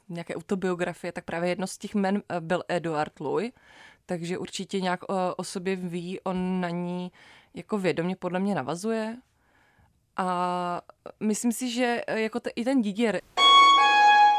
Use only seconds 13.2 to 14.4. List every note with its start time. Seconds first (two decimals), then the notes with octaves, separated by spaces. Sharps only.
13.38 C#6
13.79 G#5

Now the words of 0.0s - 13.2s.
nějaké autobiografie, tak právě jedno z těch men byl Eduard Louis, takže určitě nějak o, o sobě ví, on na ní jako vědomě podle mě navazuje, a myslím si, že eh, jako te, i ten Didier